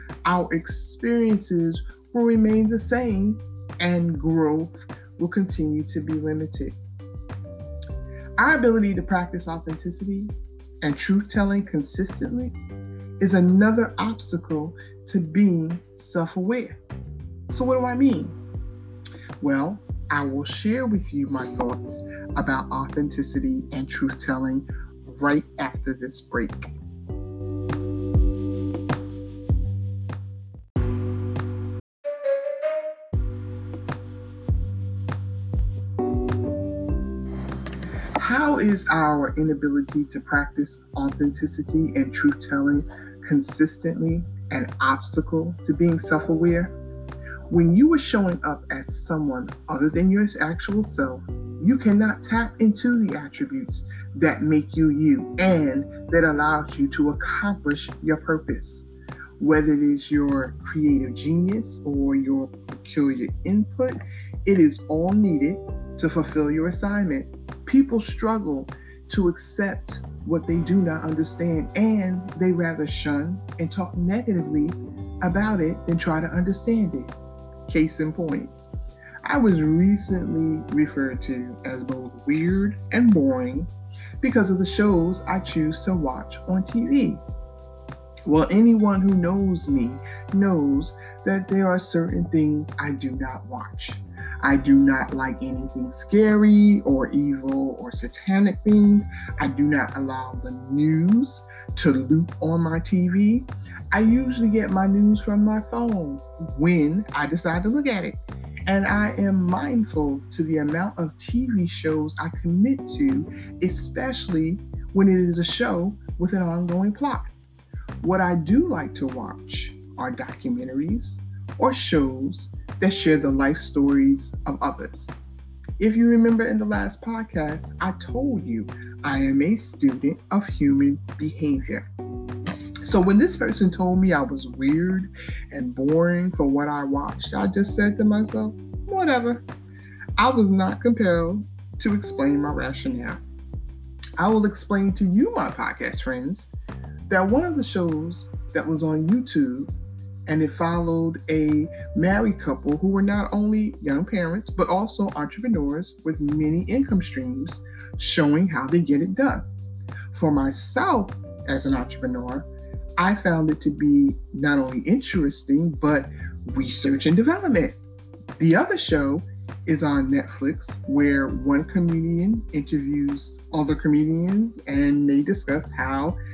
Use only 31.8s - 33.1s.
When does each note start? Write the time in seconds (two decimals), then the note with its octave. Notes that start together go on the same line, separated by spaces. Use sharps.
32.05 D5
32.24 C#5
32.44 D5
32.63 D#5